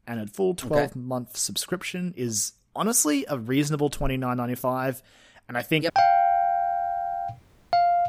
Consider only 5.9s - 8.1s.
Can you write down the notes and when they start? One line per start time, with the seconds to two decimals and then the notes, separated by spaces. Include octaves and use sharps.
5.96 F5 G5
7.73 F5